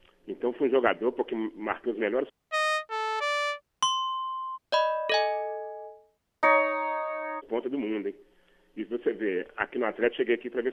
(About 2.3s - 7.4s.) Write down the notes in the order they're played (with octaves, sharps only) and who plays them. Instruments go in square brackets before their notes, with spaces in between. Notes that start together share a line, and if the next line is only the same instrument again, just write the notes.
[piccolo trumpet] D#5
A4
D5
[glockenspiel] C6
[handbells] D5 D#5 B5
A4 D#5 G#5
[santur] D#4 C#5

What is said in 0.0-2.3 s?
Então fui um jogador porque marquei os melhores